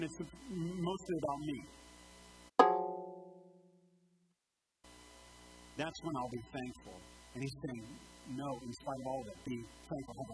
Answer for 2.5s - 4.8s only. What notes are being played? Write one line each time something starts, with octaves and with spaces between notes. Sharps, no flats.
F3 F#3 G#4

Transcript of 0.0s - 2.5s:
it's mostly about me.